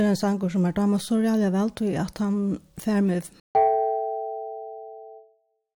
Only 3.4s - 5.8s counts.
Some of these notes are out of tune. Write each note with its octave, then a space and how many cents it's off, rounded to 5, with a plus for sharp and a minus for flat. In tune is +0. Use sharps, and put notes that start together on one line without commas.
A4 +0 E5 +0 G5 -10